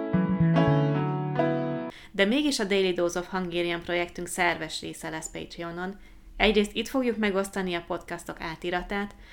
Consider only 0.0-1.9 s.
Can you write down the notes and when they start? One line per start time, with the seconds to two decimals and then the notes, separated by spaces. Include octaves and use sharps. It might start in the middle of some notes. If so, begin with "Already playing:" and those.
Already playing: A3 C#4 E4
0.13 E3 F#3
0.29 F#3
0.40 E3
0.54 A3 C#4 E4
0.67 D3
0.95 F#3
1.35 B3 E4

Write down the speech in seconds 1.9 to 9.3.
de mégis a Daily Dose of Hungarian projektünk szerves része lesz Patreonon. Egyrészt itt fogjuk megosztani a podcastok átiratát,